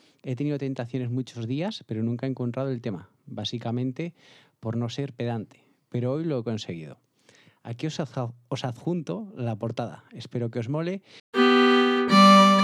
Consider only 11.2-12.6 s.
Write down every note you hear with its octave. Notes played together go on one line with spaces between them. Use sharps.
B3 G4
G3 D5